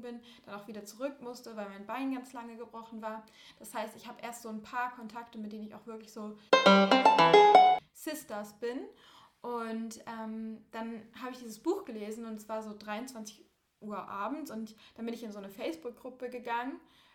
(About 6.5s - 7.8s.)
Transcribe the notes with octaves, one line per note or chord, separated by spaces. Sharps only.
C5
G3
C4
A5
E3
G#4
F#5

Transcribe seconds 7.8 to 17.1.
Sisters bin. Und ähm, dann habe ich dieses Buch gelesen und es war so 23 Uhr abends und dann bin ich in so eine Facebook-Gruppe gegangen